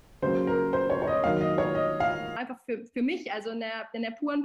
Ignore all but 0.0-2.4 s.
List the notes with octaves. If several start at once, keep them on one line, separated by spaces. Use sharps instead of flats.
C#3 F#3 A#3 C5
A#4
C5
C#5
C#5
D#5
D#3 F#3 A#3 F5
D#5
C#5
D#5
F5